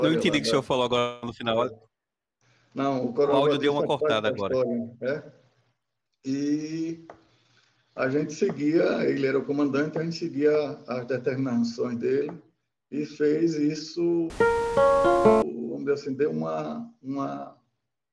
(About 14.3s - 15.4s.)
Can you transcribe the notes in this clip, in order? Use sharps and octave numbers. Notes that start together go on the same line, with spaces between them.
A#4
C#4
F4
A3